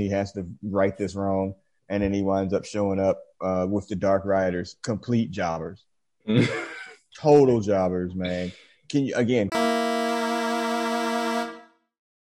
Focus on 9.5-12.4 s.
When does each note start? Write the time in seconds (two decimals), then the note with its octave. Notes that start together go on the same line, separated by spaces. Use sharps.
9.52 A#3 E4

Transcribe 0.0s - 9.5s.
He has to right this wrong, and then he winds up showing up uh, with the Dark Riders, complete jobbers, total jobbers, man. Can you again?